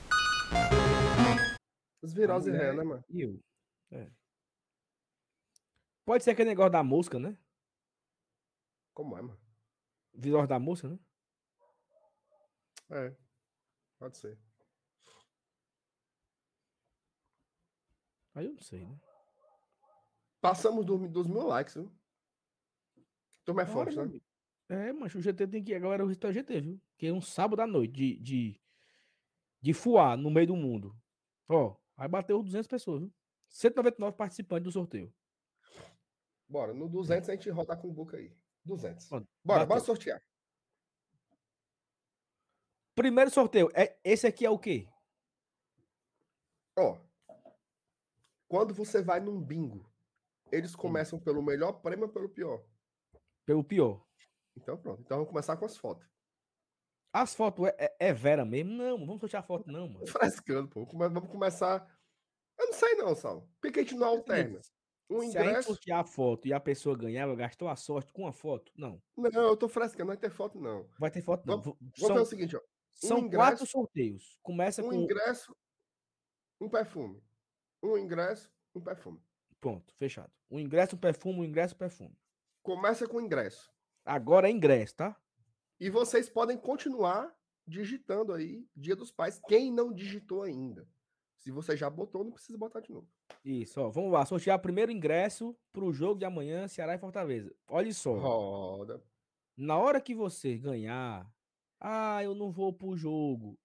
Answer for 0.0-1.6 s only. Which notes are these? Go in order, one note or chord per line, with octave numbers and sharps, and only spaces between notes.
D#6 F#6
A#1 F5
C2 C3 G#4
B2 A#3 B3
G#6